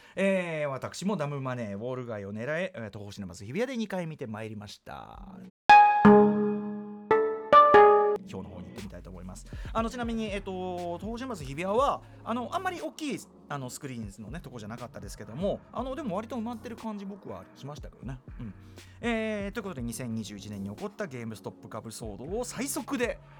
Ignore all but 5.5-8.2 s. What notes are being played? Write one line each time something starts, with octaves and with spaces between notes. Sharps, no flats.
G#5
G#3
A4
D5
G#4